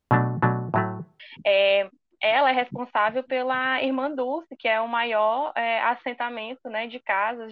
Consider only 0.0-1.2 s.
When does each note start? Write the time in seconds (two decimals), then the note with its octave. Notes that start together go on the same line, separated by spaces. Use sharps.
0.11 B2 F#3 A3 D4
0.42 B2 F#3 A3 D4
0.74 A2 F#3 A3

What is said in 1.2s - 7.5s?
É, ela é responsável pela Irmã Dulce, que é o maior é, assentamento né, de casas